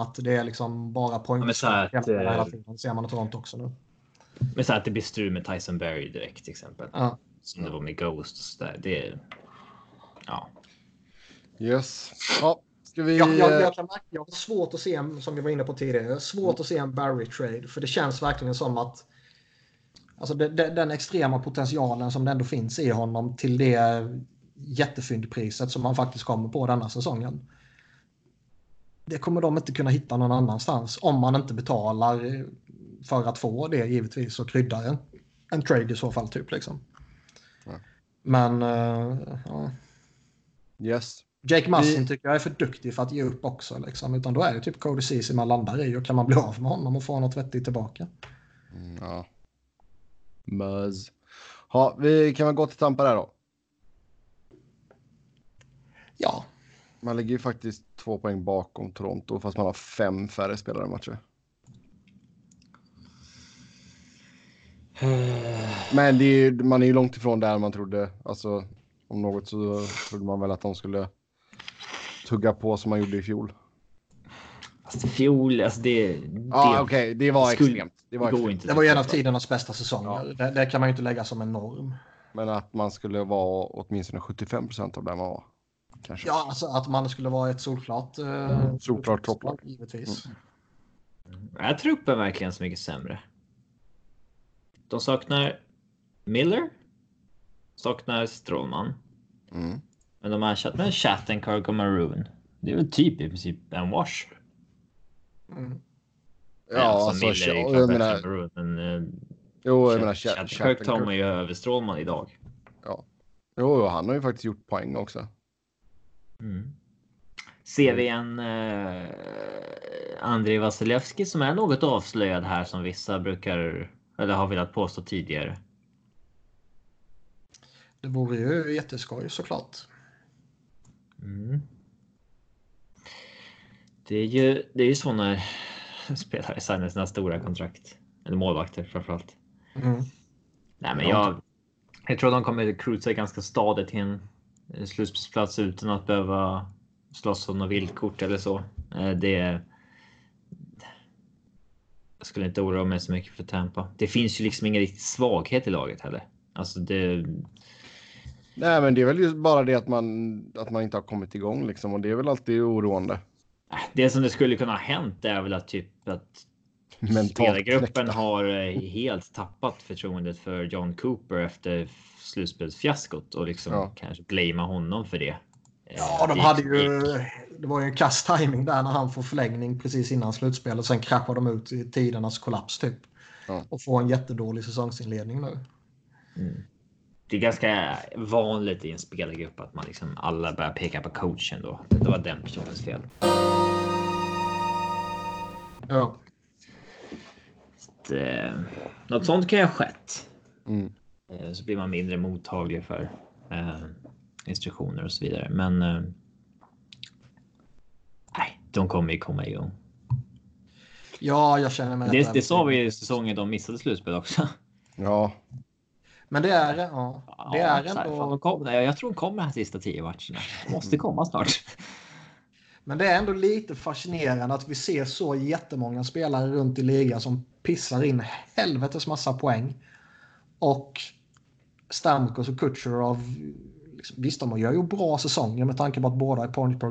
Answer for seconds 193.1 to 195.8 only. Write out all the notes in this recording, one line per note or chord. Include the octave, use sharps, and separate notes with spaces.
G2 F3 D#4 A#5 D#6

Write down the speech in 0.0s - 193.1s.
Att det är liksom bara poäng. Ja, men så här att, eh, hela tiden. ser man i Toronto också nu. Men så att det blir strul med Tyson Berry direkt till exempel. Ja. Som det var med Ghost och sådär. Det är... Ja. Yes. Ja, ska vi... Jag, jag, eh, jag, kan märka, jag har svårt att se, en- som vi var inne på tidigare, jag har svårt att se en Barry-trade. För det känns verkligen som att alltså det, det, den extrema potentialen som det ändå finns i honom till det jättefyndpriset som han faktiskt kommer på denna säsongen. Det kommer de inte kunna hitta någon annanstans om man inte betalar för att få det givetvis och kryddar en, en trade i så fall. typ liksom. Ja. Men eh, ja. Yes. Jake Massin tycker jag är för duktig för att ge upp också. Liksom. Utan då är det typ Cody Ceesay man landar i och kan man bli av med honom och få något vettigt tillbaka. Mm, ja. Muzz. Ja, vi kan väl gå till Tampa där då. Ja, Man ligger ju faktiskt två poäng bakom Toronto fast man har fem färre spelare i matcher. Men är, man är ju långt ifrån där man trodde. Alltså, om något så trodde man väl att de skulle tugga på som man gjorde i fjol. I fjol, alltså det... Ja, det okej, det var skulle- extremt. Det var extremt. inte. det var ju en av tidernas bästa säsonger. Det, det kan man ju inte lägga som en norm. Men att man skulle vara åtminstone 75 procent av där man var. Kanske. Ja, alltså att man skulle vara ett solklart... Eh, Solklart topplag. Givetvis. Är truppen verkligen så mycket sämre? De saknar Miller. Saknar Strålman. Mm. Men de har ersatt med Shattenkirk och Maroon. Det är väl typ i princip en wash. Mm. Ja, alltså, alltså, Miller är jag menar, Maroon. Men uh, jo, jag menar, Shattenkirk tar man ju över Strålman idag. Jo, jo, han har ju faktiskt gjort poäng också. Mm. Ser vi en uh, Andrei Vasilevski som är något avslöjad här som vissa brukar eller har velat påstå tidigare. Det vore ju jätteskoj såklart. Mm. Det är ju, det är ju så när spelare signar sina stora kontrakt. Eller målvakter framförallt. Mm. Nej, men Ja. jag, jag tror de kommer cruisa ganska stadigt till en eh, slutspelsplats utan att behöva slåss om något villkort eller så. Eh, Det. Jag skulle inte oroa mig så mycket för Tampa. Det finns ju liksom ingen riktig svaghet i laget heller. Alltså det. Nej, men det är väl just bara det att man, att man inte har kommit igång liksom. Och det är väl alltid oroande. Det som det skulle kunna ha hänt är väl att typ att Mentalt spelargruppen knäckta. har eh, helt tappat förtroendet för John Cooper efter slutspelsfiaskot och liksom Ja. kanske blamea honom för det. Ja, Eh, de det hade ju... Det var ju en kass timing där när han får förlängning precis innan slutspel och sen kraschar de ut i tidernas kollaps typ. Ja. Och får en jättedålig säsongsinledning nu. Det är ganska vanligt i en spelargrupp att man liksom alla börjar peka på coachen då. Det var den personens fel.